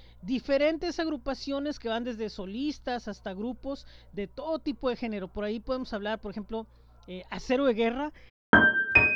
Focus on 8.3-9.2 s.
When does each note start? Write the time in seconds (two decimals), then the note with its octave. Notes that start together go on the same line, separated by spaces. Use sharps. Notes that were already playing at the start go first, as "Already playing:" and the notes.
8.53 G6
8.95 D#7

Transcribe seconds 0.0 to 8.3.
diferentes agrupaciones que van desde solistas hasta grupos de todo tipo de género. Por ahí podemos hablar, por ejemplo, eh, Acero de Guerra,